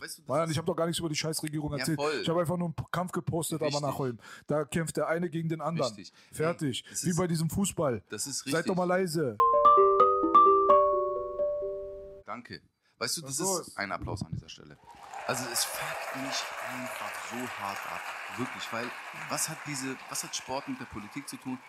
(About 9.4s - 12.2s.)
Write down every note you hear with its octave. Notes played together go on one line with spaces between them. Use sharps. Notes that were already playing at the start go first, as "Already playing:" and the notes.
Already playing: A#4 C6
D5
D6
G4
B4 D#6
E4
D6
G4
D5 C#6
F#4
B4
D5
G4